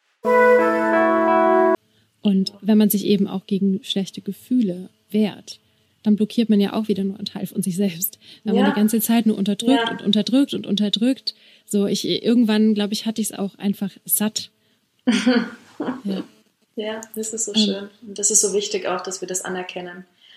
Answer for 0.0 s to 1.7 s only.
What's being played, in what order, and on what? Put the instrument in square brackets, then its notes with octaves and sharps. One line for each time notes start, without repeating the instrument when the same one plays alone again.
[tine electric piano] A3 [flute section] B4
[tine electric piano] E4 [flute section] A4
[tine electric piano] E4 [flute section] F#4
[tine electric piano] E4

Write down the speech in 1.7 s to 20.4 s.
Und wenn man sich eben auch gegen schlechte Gefühle wehrt dann blockiert man ja auch wieder nur einen Teil von sich selbst. Wenn ja. man die ganze Zeit nur unterdrückt ja. und unterdrückt und unterdrückt. So, ich irgendwann, glaube ich, hatte ich es auch einfach satt. ja. ja, das ist so ähm, schön. Und das ist so wichtig auch, dass wir das anerkennen.